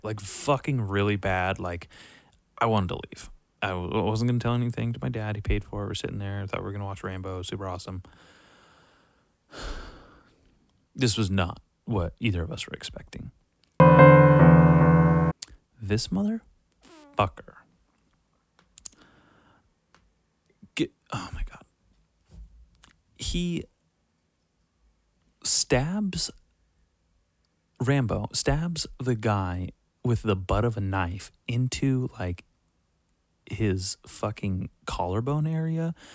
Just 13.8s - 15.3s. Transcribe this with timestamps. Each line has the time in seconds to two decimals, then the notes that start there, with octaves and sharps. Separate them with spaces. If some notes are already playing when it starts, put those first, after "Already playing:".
Already playing: E2 D3 B4 C5
13.99 D3 C5
14.39 E2
14.81 E2